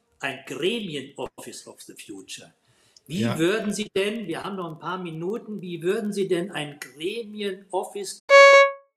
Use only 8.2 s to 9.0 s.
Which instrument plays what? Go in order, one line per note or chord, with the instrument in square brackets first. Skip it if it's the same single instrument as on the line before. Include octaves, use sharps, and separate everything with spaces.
[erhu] C#5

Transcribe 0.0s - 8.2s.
ein Gremien Office of the Future. Wie ja. würden Sie denn, wir haben noch ein paar Minuten, wie würden Sie denn ein Gremien-Office